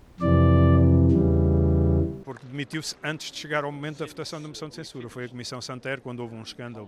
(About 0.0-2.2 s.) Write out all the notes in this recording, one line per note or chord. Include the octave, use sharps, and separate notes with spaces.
F2 C3 E3 D5
E2 C#3 E3 G3